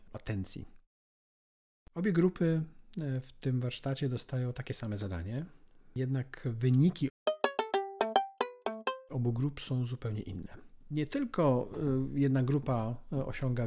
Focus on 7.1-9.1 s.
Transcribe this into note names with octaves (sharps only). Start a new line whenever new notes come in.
D#5
C#5
A4
G4
A3
G5
B4
A3
C5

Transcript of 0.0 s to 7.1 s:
atencji. Obie grupy e, w tym warsztacie dostają takie same zadanie. jednak wyniki